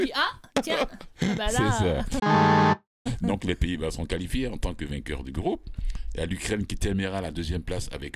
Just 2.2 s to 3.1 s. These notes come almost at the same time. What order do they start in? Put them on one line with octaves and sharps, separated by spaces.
G#3 D#3 A3 G2